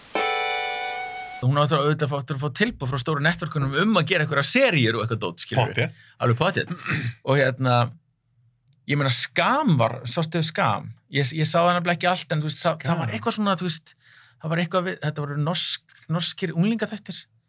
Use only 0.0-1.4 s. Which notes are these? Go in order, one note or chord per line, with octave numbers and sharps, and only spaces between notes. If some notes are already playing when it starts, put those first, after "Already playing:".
G#4 A4 B4 D5 F#5 G5